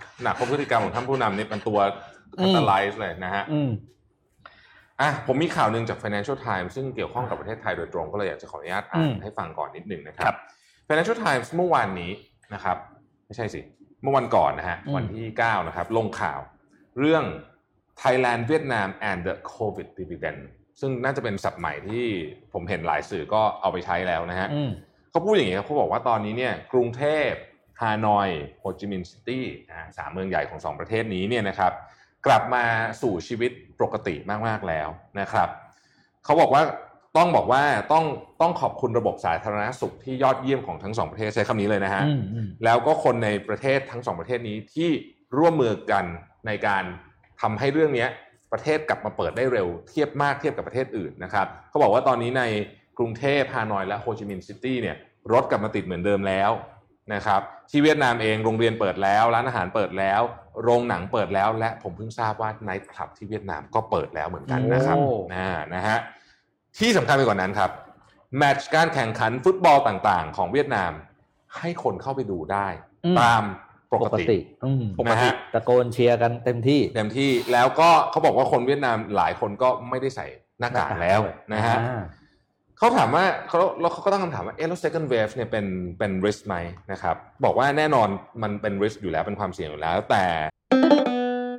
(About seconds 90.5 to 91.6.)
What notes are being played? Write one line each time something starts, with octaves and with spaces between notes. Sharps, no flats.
C4
E4
D4
C4
B3